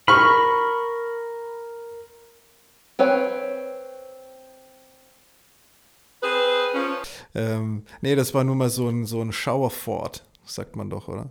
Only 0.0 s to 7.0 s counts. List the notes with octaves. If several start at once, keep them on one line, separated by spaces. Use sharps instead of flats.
A#4 B5 C#6 F6
C4 B4 C#5 G5
C4 G#4 B4
F3 C#4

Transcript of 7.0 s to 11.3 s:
ähm, nee, das war nur mal so ein, so ein Showerfort, sagt man doch, oder?